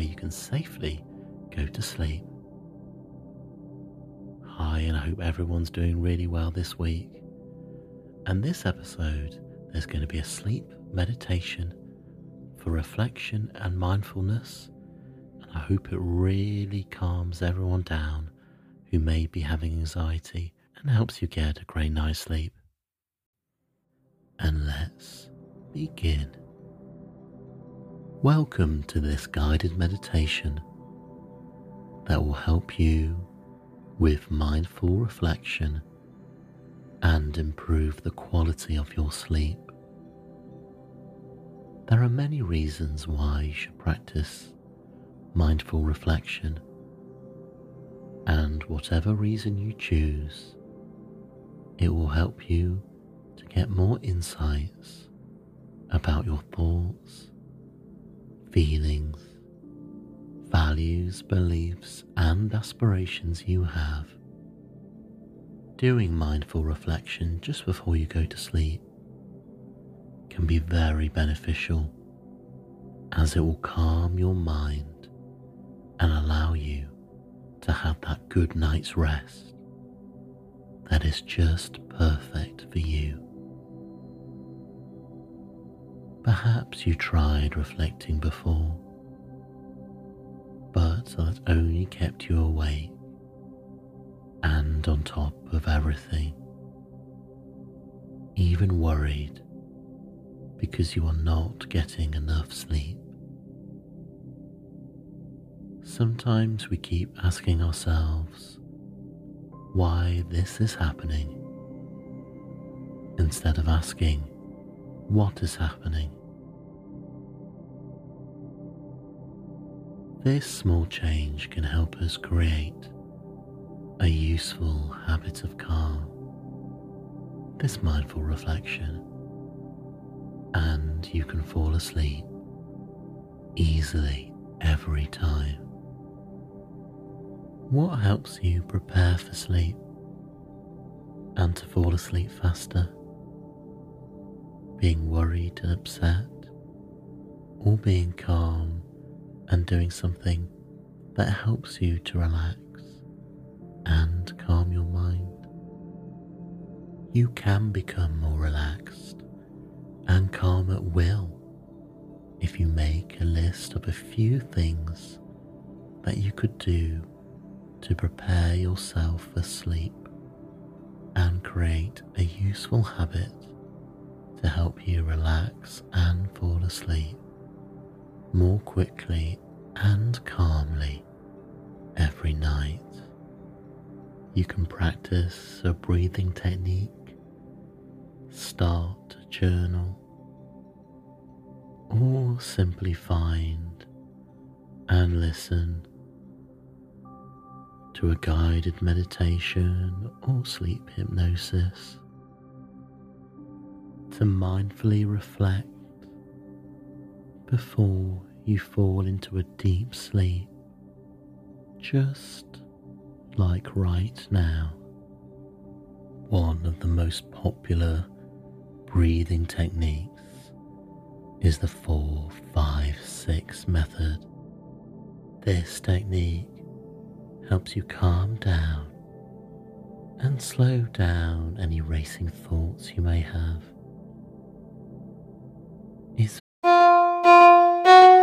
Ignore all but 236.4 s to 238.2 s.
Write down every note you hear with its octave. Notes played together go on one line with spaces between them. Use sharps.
F4
F4
F#4